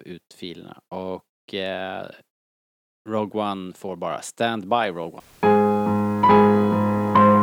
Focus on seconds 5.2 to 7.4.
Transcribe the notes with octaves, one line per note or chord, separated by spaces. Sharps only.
G#2 G#4 G#5
G#2
B5
G#2 G#4 G#5
G#2
G#2 C5 C6